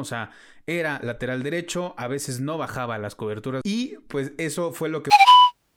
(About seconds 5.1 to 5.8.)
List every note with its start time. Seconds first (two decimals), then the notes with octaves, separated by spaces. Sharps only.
5.11 G#5
5.18 G5
5.26 B5